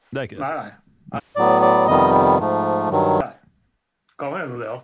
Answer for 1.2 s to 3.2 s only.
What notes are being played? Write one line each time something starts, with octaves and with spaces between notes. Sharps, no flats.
A2 F#3 B3 D5
D5
F2 C3 D#3 G3 B3 D#5
G#2 F3 A3
G2 D#3 F#3